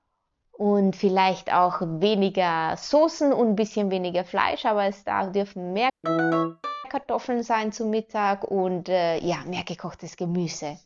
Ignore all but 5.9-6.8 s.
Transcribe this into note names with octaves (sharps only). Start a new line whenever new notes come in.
E3 E5
F#5
C#5 E5
D5